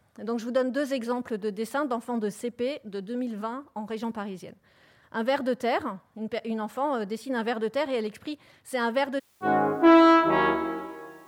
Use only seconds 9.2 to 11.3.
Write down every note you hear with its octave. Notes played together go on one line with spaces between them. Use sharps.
G#2 D#3 G#3 C#4 F#4
E4
D#2 D#3 F#3 A#3 C#4